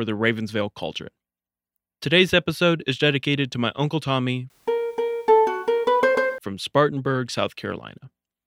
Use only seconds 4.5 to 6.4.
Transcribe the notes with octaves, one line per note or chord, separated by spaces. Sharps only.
A#4
A#4
A4
F#4
A#4
B4
C5
C5